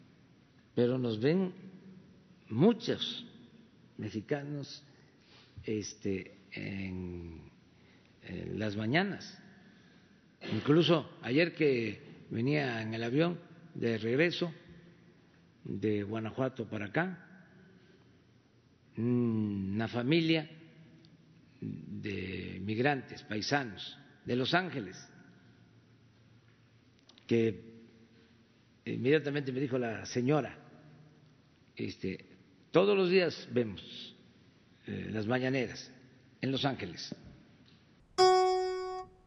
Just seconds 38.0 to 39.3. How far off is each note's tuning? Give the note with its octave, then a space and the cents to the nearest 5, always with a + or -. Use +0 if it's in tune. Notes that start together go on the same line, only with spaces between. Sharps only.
F#4 +5